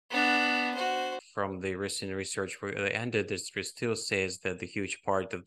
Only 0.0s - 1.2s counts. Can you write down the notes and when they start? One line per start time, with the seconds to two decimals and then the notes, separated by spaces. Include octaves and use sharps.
0.11 B3 D4
0.74 F#4 C5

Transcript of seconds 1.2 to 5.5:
from the recent research where they ended, it still says that the huge part of